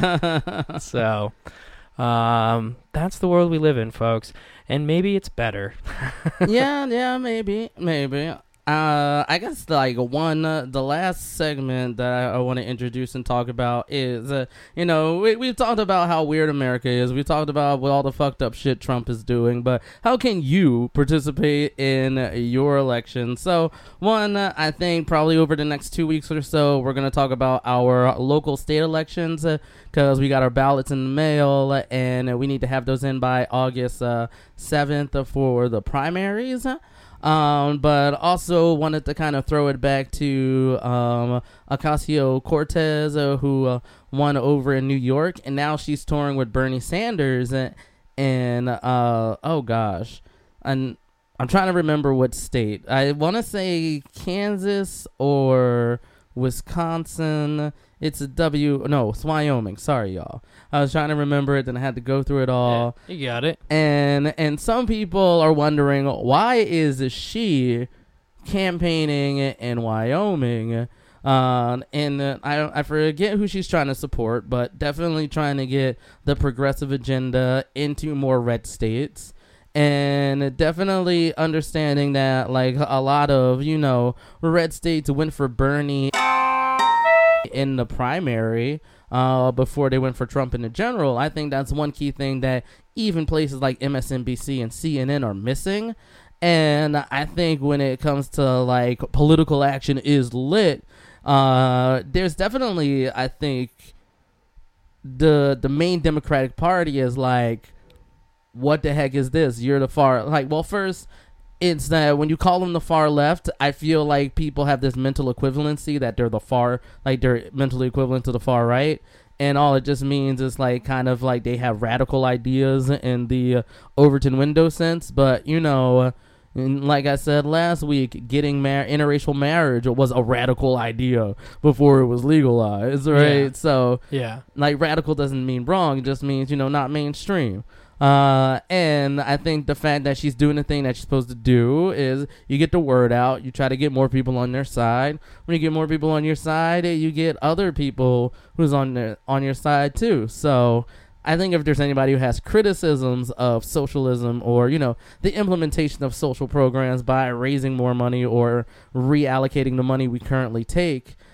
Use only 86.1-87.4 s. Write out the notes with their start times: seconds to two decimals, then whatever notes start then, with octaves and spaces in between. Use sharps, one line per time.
86.14 C4 F#5 A5 D#6
86.79 A#5
87.05 E5